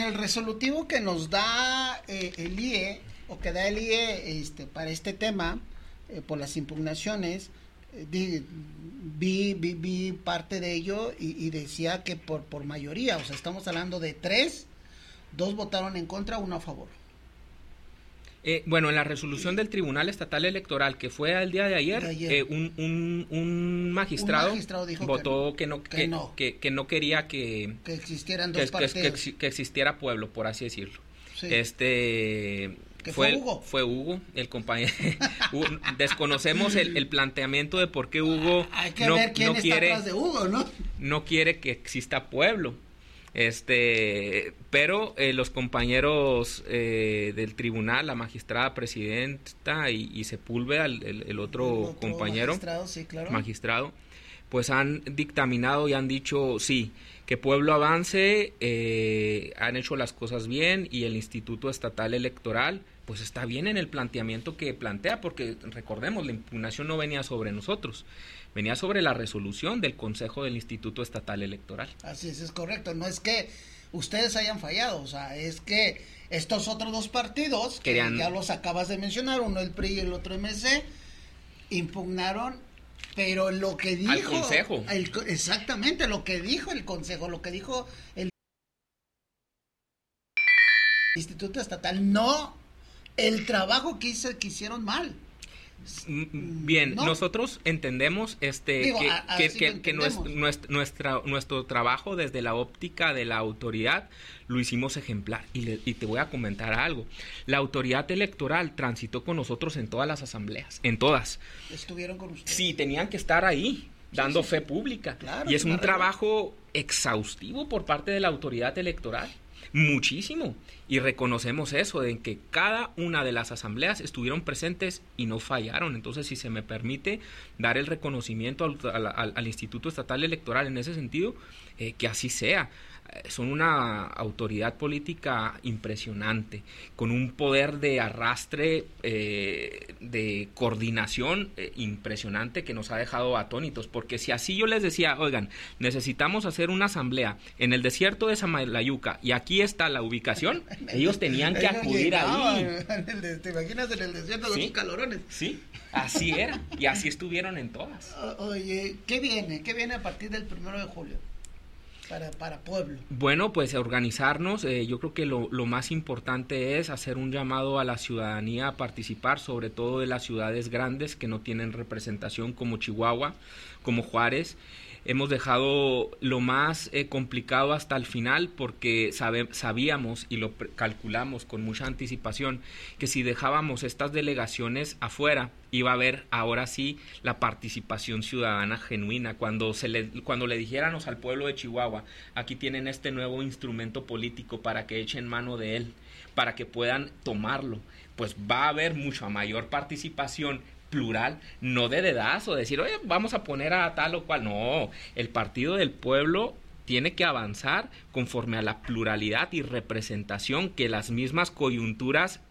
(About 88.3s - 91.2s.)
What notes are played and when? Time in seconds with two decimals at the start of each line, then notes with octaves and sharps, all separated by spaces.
90.37 D7
90.48 B6
90.58 A#6
90.68 A6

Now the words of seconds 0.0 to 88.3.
el resolutivo que nos da el IE, o que da el IE este, para este tema, por las impugnaciones, vi, vi, vi, parte de ello y, decía que por, por mayoría, o sea, estamos hablando de tres, dos votaron en contra, uno a favor. Eh, bueno, en la resolución del Tribunal Estatal Electoral que fue el día de ayer, eh, un, un, magistrado, votó que no, que, no. Que, no quería que, existieran dos que, existiera pueblo, por así decirlo. Este fue, Hugo. Fue Hugo, el compañero. Desconocemos el, planteamiento de por qué Hugo no, quiere, ¿no? quiere que exista pueblo. Este, pero eh, los compañeros eh, del tribunal, la magistrada presidenta y, Sepúlveda, el, otro, compañero, magistrado, sí, claro. magistrado pues han dictaminado y han dicho sí, que Pueblo Avance eh, han hecho las cosas bien y el Instituto Estatal Electoral pues está bien en el planteamiento que plantea, porque recordemos, la impugnación no venía sobre nosotros, venía sobre la resolución del Consejo del Instituto Estatal Electoral. Así es, es correcto, no es que ustedes hayan fallado, o sea, es que estos otros dos partidos, que ya los acabas de mencionar, uno el PRI y el otro MC, impugnaron, pero lo que dijo... Al Consejo. exactamente, lo que dijo el Consejo, lo que dijo el